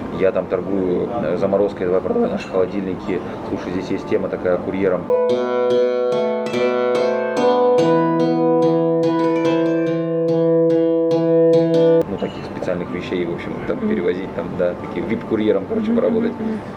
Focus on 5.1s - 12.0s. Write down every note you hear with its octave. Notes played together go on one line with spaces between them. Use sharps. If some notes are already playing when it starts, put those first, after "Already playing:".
Already playing: A3 B4
B2
B2
A3
E5
B2 D5
A3 C5
B3 D4
E3 B4
B3
E3
E3 B4
A4 B4
D5
E3 C5
D5
E3
E3
E3
E3
E3
D4